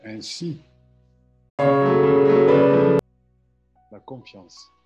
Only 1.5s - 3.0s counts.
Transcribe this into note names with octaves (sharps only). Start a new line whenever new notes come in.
C#3 C#5 F5
F#3 A3
C#3
F#3 A3
C#3 B4 D5
F3 A3